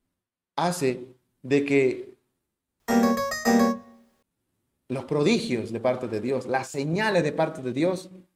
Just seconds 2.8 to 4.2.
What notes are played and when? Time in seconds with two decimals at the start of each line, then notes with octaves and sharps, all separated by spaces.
2.88 B2 G3 A#3 A#4
3.03 C#5
3.17 C#5
3.31 D#5
3.45 B2 G3 A#3 D#5
3.59 C#5